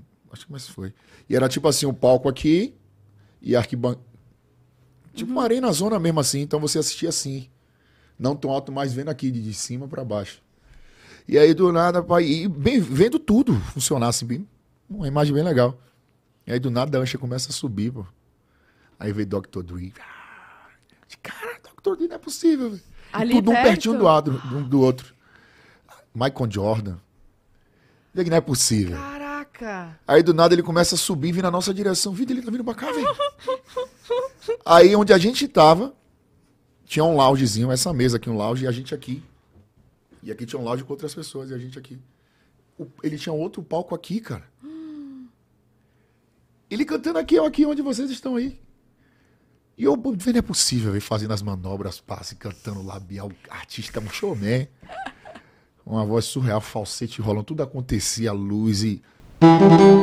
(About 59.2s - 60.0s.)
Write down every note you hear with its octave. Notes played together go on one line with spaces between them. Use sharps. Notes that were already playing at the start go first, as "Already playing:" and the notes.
E3
G3
E3
G3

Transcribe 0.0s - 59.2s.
Acho que mais foi. E era tipo assim, um palco aqui e arquibancada. Tipo uma arena zona mesmo assim, então você assistia assim. Não tão alto, mas vendo aqui de, cima pra baixo. E aí do nada, pai, e bem, vendo tudo funcionar assim, bem, uma imagem bem legal. E aí do nada a Ancha começa a subir, pô. Aí veio Dr. Dre. Ah, Cara, torto, não é possível. Ali tudo um perto? pertinho do, um do outro. Michael Jordan. Digo, não é possível. Caraca. Aí do nada ele começa a subir vir na nossa direção. Vida, ele tá vindo pra cá, velho. Aí onde a gente tava, tinha um loungezinho, essa mesa aqui, um lounge, e a gente aqui. E aqui tinha um lounge com outras pessoas, e a gente aqui. O- ele tinha outro palco aqui, cara. Ele cantando aqui, eu aqui, onde vocês estão aí. E eu, pô, não é possível, velho, fazendo as manobras, passe, cantando labial, artista, um showman. Uma voz surreal, falsete rolando, tudo acontecia, luz e